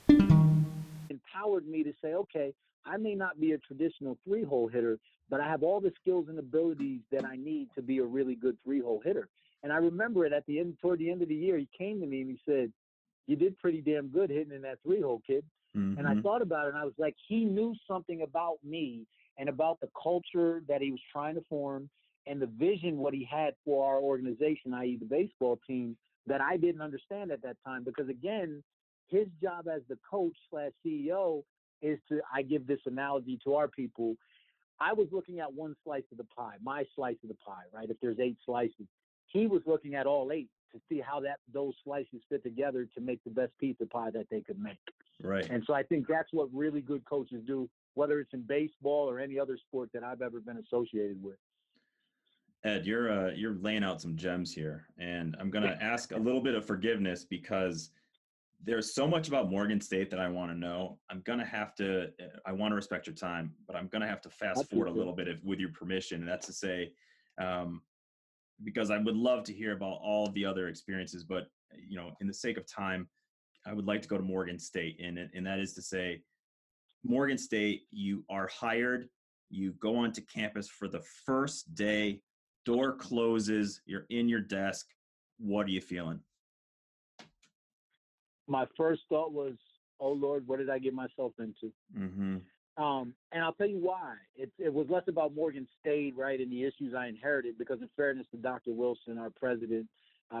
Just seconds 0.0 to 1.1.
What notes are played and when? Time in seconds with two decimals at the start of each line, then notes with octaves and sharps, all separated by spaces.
0.09 D4
0.19 G3
0.29 D#3